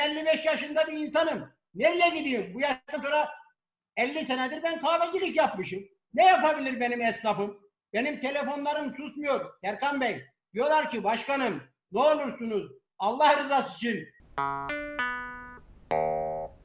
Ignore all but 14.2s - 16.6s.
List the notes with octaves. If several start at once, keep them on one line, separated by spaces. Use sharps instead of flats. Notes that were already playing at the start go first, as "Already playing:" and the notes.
C#3
D4
B3
D#2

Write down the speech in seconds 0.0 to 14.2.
55 yaşında bir insanım. Nereye gideyim? Bu yaştan sonra 50 senedir ben kahvecilik yapmışım. Ne yapabilir benim esnafım? Benim telefonlarım susmuyor. Serkan Bey diyorlar ki başkanım ne olursunuz Allah rızası için